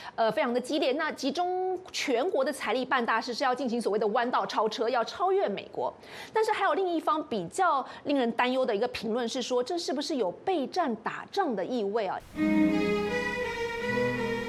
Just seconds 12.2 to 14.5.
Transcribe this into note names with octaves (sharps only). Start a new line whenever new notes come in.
F#2 F3 G#3 D#4
G#4
B4
A#4
B2 G#3 B4
A#4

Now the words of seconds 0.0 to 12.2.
呃，非常的激烈。那集中全国的财力办大事是要进行所谓的弯道超车，要超越美国。但是还有。另一方比较令人担忧的一个评论是说，这是不是有备战打仗的意味啊？